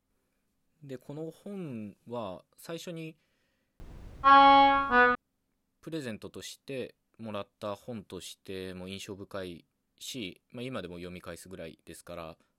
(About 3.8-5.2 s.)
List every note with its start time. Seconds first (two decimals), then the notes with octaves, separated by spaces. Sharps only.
4.25 C#4
4.91 B3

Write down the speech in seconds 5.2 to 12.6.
プレゼントとしてもらった本としても印象深いし、まあ、今でも読み返すぐらいですから